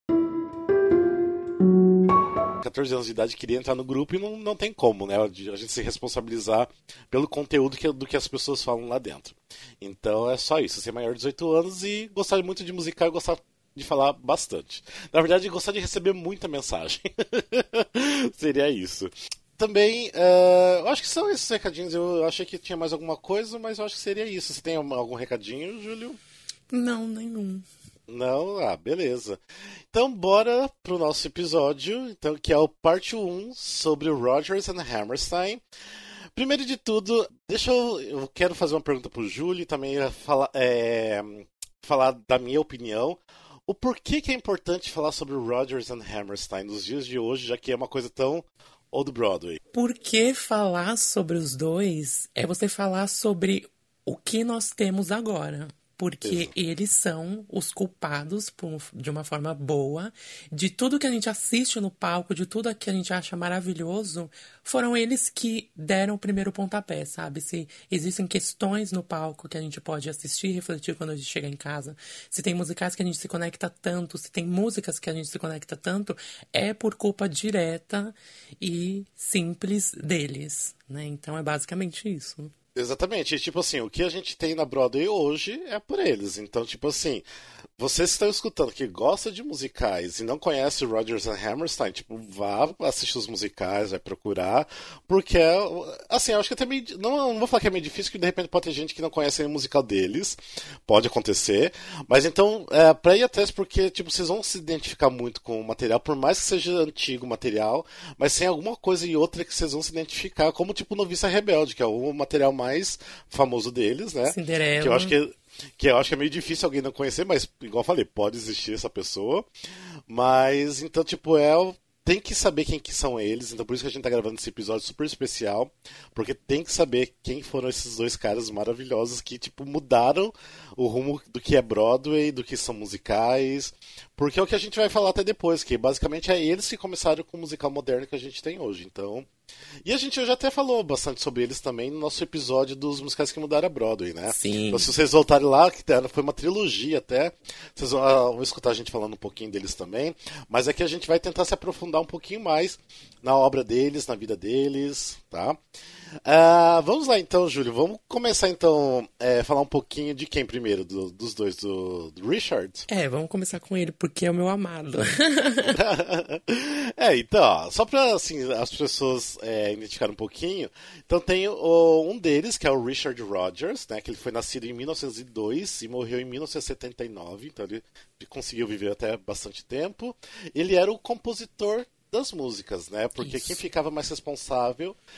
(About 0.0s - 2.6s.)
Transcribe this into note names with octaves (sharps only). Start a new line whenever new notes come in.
E4
G4
F4
F#3
C#6
E5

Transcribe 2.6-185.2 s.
14 anos de idade queriam entrar no grupo e não, não tem como, né? A gente se responsabilizar pelo conteúdo que, do que as pessoas falam lá dentro. Então é só isso, ser maior de 18 anos e gostar muito de musical e gostar de falar bastante. Na verdade, gostar de receber muita mensagem. Seria isso. Também, eh, eu acho que são esses recadinhos. Eu achei que tinha mais alguma coisa, mas eu acho que seria isso. Você tem algum recadinho, Júlio? Não, nenhum. Não? Ah, beleza. Então, bora pro nosso episódio, então, que é o parte 1 sobre o Rogers and Hammerstein. Primeiro de tudo, deixa eu. Eu quero fazer uma pergunta pro Júlio e também falar, é, falar da minha opinião. O porquê que é importante falar sobre o Rogers and Hammerstein nos dias de hoje, já que é uma coisa tão old Broadway? Porque falar sobre os dois é você falar sobre o que nós temos agora. Porque eles são os culpados, por- de uma forma boa, de tudo que a gente assiste no palco, de tudo que a gente acha maravilhoso, foram eles que deram o primeiro pontapé, sabe? Se existem questões no palco que a gente pode assistir e refletir quando a gente chega em casa, se tem musicais que a gente se conecta tanto, se tem músicas que a gente se conecta tanto, é por culpa direta e simples deles, né? Então é basicamente isso. Exatamente. E, tipo assim, o que a gente tem na Broadway hoje é por eles. Então, tipo assim, vocês que estão escutando que gosta de musicais e não conhece Rodgers and Hammerstein, tipo, vá assistir os musicais, vai procurar, porque é, assim, eu acho que até meio, não, não vou falar que é meio difícil, que de repente pode ter gente que não conhece o musical deles, pode acontecer, mas então, é, pra ir atrás, porque, tipo, vocês vão se identificar muito com o material, por mais que seja antigo o material, mas tem alguma coisa e outra que vocês vão se identificar, como, tipo, Noviça Rebelde, que é o material mais famoso deles, né? Cinderela. Que eu acho que que eu acho que é meio difícil alguém não conhecer, mas igual eu falei, pode existir essa pessoa. Mas então, tipo, é. Tem que saber quem que são eles, então por isso que a gente tá gravando esse episódio super especial, porque tem que saber quem foram esses dois caras maravilhosos que, tipo, mudaram o rumo do que é Broadway, do que são musicais, porque é o que a gente vai falar até depois, que basicamente é eles que começaram com o musical moderno que a gente tem hoje, então... E a gente já até falou bastante sobre eles também no nosso episódio dos musicais que mudaram a Broadway, né? Sim. Então, se vocês voltarem lá, que era- foi uma trilogia até, vocês ah, vão escutar a gente falando um pouquinho deles também. Mas aqui a gente vai tentar se aprofundar um pouquinho mais na obra deles, na vida deles, tá? Ah, vamos lá então, Júlio. Vamos começar então é, falar um pouquinho de quem primeiro, do- dos dois, do, do Richard? É, vamos começar com ele, porque é o meu amado. é, então, ó, só pra assim, as pessoas é, identificarem um pouquinho, então tem o- um deles, que é o Richard Rogers, né, que ele foi nascido em 1902 e morreu em 1979, então ele conseguiu viver até bastante tempo. Ele era o compositor das músicas, né? Porque Isso. quem ficava mais responsável